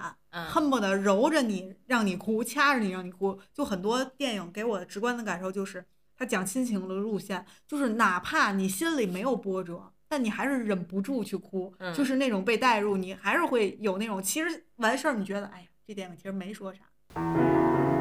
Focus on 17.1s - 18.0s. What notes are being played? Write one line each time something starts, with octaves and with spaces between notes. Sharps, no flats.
E2
C#3 E3 B3 F#4
E2
C#3 E3 B3 F#4